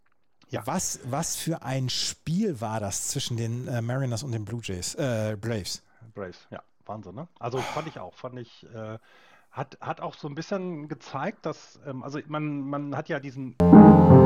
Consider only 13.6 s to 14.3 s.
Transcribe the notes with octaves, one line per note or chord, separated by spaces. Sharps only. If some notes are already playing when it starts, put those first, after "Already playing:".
Already playing: F2 F3
D#3 G#3
C3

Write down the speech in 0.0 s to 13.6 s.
ja. Was, was für ein Spiel war das zwischen den äh, Mariners und den Blue Jays, äh, Braves? Braves, ja, Wahnsinn, ne? Also fand ich auch, fand ich, äh, hat, hat auch so ein bisschen gezeigt, dass, ähm, also man, man hat ja diesen